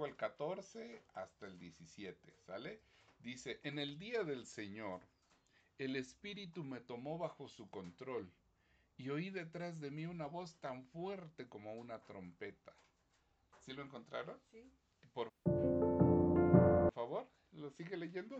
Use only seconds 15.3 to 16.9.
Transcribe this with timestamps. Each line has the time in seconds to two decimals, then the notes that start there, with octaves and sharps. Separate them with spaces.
15.46 G1 F2 D3 F3 D4
15.63 C4
15.82 A4
16.00 G1 F2 D3 F3 A4
16.36 F4
16.53 G1 F2 D3 F3 D4